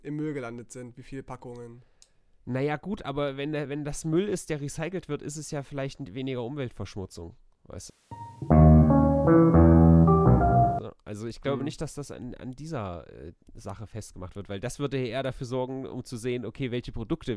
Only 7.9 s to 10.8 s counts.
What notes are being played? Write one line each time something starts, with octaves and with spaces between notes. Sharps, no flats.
A#5
D#2
C#4
E3
E2
G4
B1
F5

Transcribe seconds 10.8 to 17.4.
du? Also ich glaube Mhm. nicht, dass das an, an dieser äh, Sache festgemacht wird, weil das würde eher dafür sorgen, um zu sehen, okay, welche Produkte